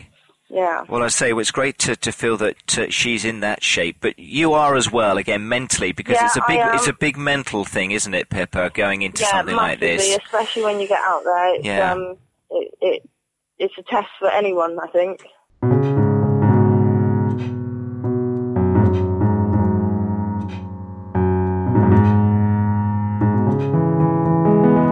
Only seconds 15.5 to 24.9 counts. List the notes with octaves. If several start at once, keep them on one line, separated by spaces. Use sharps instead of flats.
B2
C#3
G#2
C#3
G#2
B2
B2
F#2
G#2
F#2
G#2
G#2
F#2
F#2
B2
G#2
F#2
G#2
G#2
B2
C#3
E3
E3
E3
G#3
B3
G#3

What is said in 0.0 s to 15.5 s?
my yeah. Well, I say well, it's great to, to feel that uh, she's in that shape, but you are as well. Again, mentally, because Yeah, it's a big it's a big mental thing, isn't it, Pippa? Going into yeah, something like this. especially when you get out there. It's, Yeah. um, it, it, it's a test for anyone, I think.